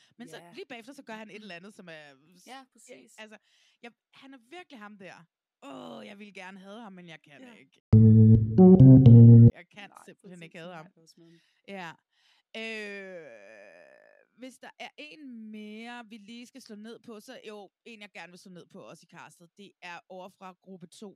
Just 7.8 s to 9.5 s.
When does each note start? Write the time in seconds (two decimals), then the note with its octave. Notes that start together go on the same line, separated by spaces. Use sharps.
7.93 A2
8.58 F#3
8.80 C3
9.06 A#2